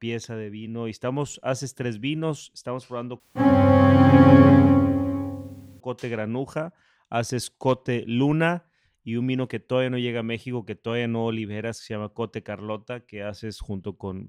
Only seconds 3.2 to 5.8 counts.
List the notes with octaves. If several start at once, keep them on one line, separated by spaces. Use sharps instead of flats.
E2 G2 C#3 C4 C#4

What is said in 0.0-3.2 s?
pieza de vino. Y estamos, haces tres vinos, estamos probando